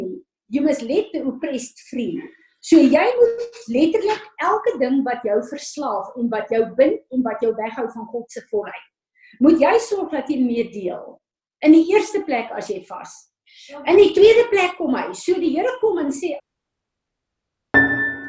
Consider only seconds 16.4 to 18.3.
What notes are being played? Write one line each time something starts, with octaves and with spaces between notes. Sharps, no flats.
A6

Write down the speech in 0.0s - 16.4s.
nie, you must let the oppressed free. So jy moet letterlik elke ding wat jou verslaaf en wat jou bind en wat jou weghou van God se volheid, moet jy sorg dat jy mee deel. In die eerste plek as jy vas. In die tweede plek kom hy. So die Here kom en sê